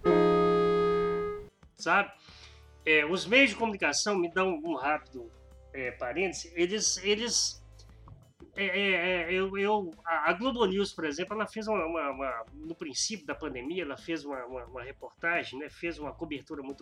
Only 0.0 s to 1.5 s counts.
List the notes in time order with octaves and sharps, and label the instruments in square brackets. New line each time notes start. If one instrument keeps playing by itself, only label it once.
[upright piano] F3 D#4 [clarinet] G#4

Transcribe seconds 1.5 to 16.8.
sabe? É, os meios de comunicação, me dão um rápido é, parêntese, eles, eles é, é, é, eu, eu, a Globo News, por exemplo, ela fez uma, uma, uma no princípio da pandemia, ela fez uma, uma, uma, reportagem, né, fez uma cobertura muito